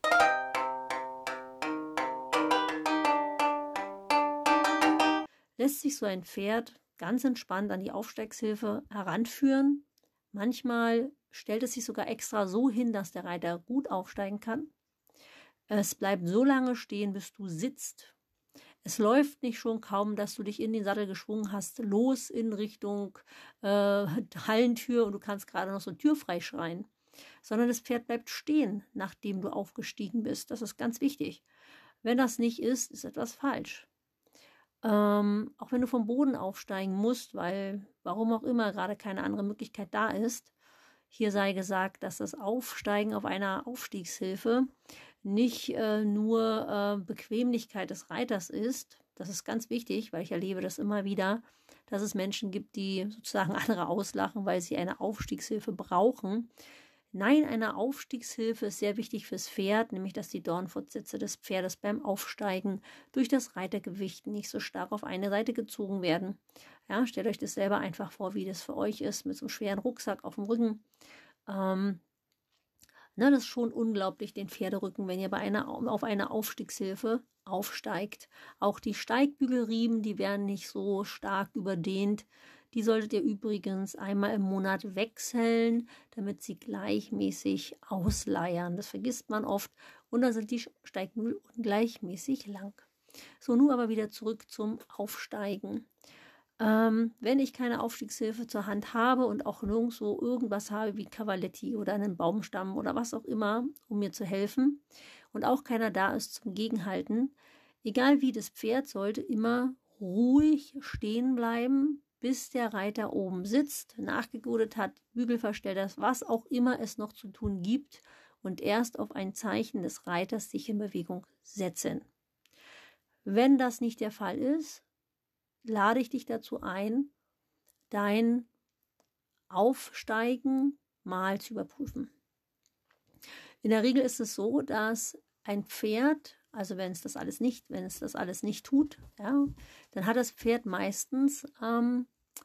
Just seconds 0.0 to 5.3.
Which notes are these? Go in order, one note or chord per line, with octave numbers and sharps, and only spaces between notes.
D#5
F5
C3 D#5 G5
C3
C3
C3
D#3
C3
D#3 B4 D5
G4 B4
D#3
D#4 G4
D4
D4
G3
D4
D4 D#4 G4
D#4 G4
B2 D#4 G4
D#4 G4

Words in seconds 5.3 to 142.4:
lässt sich so ein Pferd ganz entspannt an die Aufsteigshilfe heranführen. Manchmal stellt es sich sogar extra so hin, dass der Reiter gut aufsteigen kann. Es bleibt so lange stehen, bis du sitzt. Es läuft nicht schon kaum, dass du dich in den Sattel geschwungen hast, los in Richtung äh, Hallentür und du kannst gerade noch so türfrei schreien, sondern das Pferd bleibt stehen, nachdem du aufgestiegen bist. Das ist ganz wichtig. Wenn das nicht ist, ist etwas falsch. Ähm, auch wenn du vom Boden aufsteigen musst, weil warum auch immer gerade keine andere Möglichkeit da ist. Hier sei gesagt, dass das Aufsteigen auf einer Aufstiegshilfe nicht äh, nur äh, Bequemlichkeit des Reiters ist. Das ist ganz wichtig, weil ich erlebe das immer wieder, dass es Menschen gibt, die sozusagen andere auslachen, weil sie eine Aufstiegshilfe brauchen. Nein, eine Aufstiegshilfe ist sehr wichtig fürs Pferd, nämlich dass die Dornfortsätze des Pferdes beim Aufsteigen durch das Reitergewicht nicht so stark auf eine Seite gezogen werden. Ja, stellt euch das selber einfach vor, wie das für euch ist, mit so einem schweren Rucksack auf dem Rücken. Ähm, na, das ist schon unglaublich, den Pferderücken, wenn ihr bei einer, auf eine Aufstiegshilfe aufsteigt. Auch die Steigbügelriemen, die werden nicht so stark überdehnt. Die solltet ihr übrigens einmal im Monat wechseln, damit sie gleichmäßig ausleiern. Das vergisst man oft. Und dann sind die Steigbügel ungleichmäßig lang. So, nun aber wieder zurück zum Aufsteigen. Ähm, wenn ich keine Aufstiegshilfe zur Hand habe und auch nirgendwo irgendwas habe wie Cavaletti oder einen Baumstamm oder was auch immer, um mir zu helfen und auch keiner da ist zum Gegenhalten, egal wie das Pferd sollte immer ruhig stehen bleiben, bis der Reiter oben sitzt, nachgegutet hat, Bügel verstellt hat, was auch immer es noch zu tun gibt und erst auf ein Zeichen des Reiters sich in Bewegung setzen. Wenn das nicht der Fall ist, lade ich dich dazu ein, dein Aufsteigen mal zu überprüfen. In der Regel ist es so, dass ein Pferd, also wenn es das alles nicht, wenn es das alles nicht tut, ja, dann hat das Pferd meistens ähm,